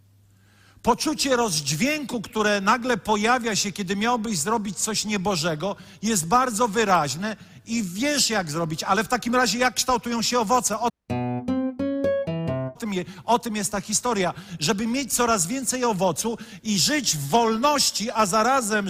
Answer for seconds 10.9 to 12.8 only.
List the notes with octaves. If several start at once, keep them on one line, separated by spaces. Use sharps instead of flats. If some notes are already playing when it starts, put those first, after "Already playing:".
B2
C4
C#4
C#5
E3
C3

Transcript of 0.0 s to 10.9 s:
Poczucie rozdźwięku, które nagle pojawia się, kiedy miałbyś zrobić coś niebożego, jest bardzo wyraźne i wiesz, jak zrobić. Ale w takim razie, jak kształtują się owoce? O